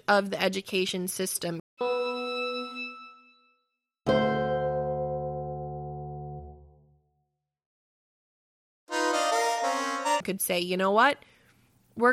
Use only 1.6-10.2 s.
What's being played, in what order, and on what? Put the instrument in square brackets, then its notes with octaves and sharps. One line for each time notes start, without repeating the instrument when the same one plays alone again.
[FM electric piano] B3 [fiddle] E6
[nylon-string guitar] D2 C5
[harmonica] D#4 F4 B4
D4 D#5 F5
A#4 F5
C4 C#4
D4 A#5